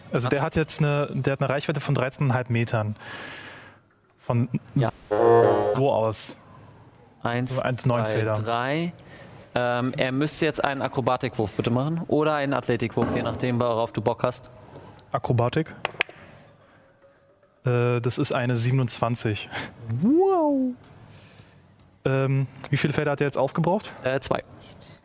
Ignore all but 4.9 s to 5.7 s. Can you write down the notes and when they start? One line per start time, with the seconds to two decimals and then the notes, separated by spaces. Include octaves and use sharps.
5.11 G#2
5.19 A#2
5.43 G#2